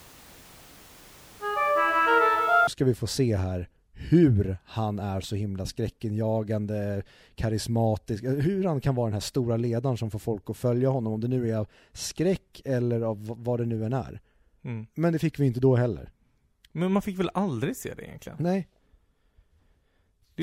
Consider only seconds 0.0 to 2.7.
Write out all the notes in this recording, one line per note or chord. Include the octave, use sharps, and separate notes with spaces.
G#4
D5
E4
E4
A#4
A4
E5
F5